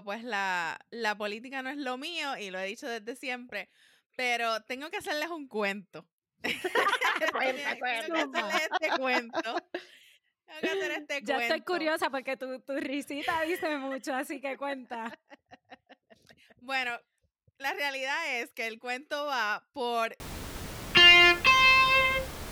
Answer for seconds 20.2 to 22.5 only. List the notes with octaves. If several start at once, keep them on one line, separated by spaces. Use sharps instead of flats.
F4
C5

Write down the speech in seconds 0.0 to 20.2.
pues la, la política no es lo mío y lo he dicho desde siempre, pero tengo que hacerles un cuento. cuenta, cuenta. este cuento. Tengo que hacer este ya estoy curiosa porque tu, tu risita dice mucho, así que cuenta. Bueno, la realidad es que el cuento va por